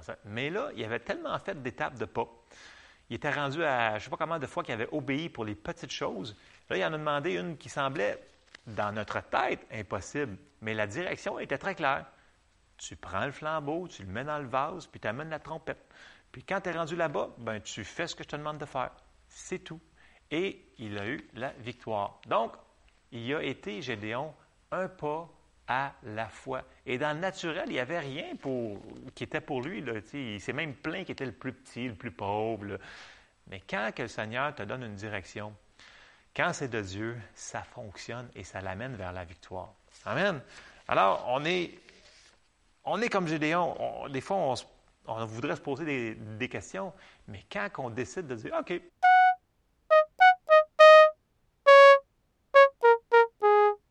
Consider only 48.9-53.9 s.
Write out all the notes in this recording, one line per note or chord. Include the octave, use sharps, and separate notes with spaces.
F#5
D#5
F#5
D#5
D#5
C#5
C#5
A#4
A#4
G#4